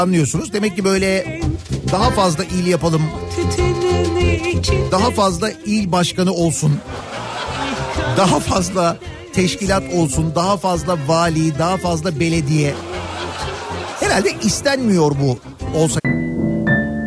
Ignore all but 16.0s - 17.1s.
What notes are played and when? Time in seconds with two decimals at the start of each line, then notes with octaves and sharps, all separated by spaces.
16.04 G1 G2 E3 B6
16.36 F1 F2 E3
16.67 D2 D3 F3 A6